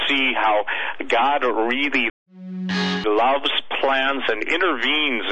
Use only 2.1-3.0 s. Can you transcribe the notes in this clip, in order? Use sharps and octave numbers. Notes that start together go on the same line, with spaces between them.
F#3
F#2 G#4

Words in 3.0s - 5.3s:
loves, plans, and intervenes